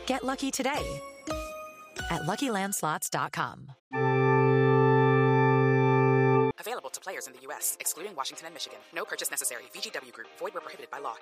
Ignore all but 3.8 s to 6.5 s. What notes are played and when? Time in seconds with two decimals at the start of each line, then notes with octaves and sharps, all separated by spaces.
3.93 C3 G4 A4 A5 D6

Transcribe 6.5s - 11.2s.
Available to players in the U.S., excluding Washington and Michigan. No purchase necessary. VGW Group, void where prohibited by law.